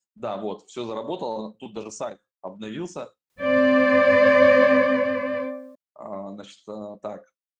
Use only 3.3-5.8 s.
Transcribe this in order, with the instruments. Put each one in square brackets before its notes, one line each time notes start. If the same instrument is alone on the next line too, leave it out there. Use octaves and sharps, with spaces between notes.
[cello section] C4 C5 D5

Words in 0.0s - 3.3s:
да, вот, все заработало, тут даже сайт обновился,